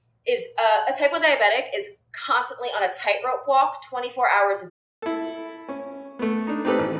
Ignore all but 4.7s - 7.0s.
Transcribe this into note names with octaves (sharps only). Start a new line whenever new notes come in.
E4 A4
C#4
A3 B3
D4 D#4
C4 D#4 G4 A4 B4
A1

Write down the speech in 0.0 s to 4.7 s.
is uh, a type 1 diabetic is constantly on a tightrope walk 24 hours a